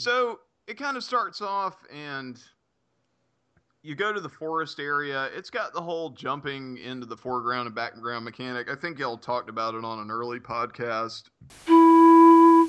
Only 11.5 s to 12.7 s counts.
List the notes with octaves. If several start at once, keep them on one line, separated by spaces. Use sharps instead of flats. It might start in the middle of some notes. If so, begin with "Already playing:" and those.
E4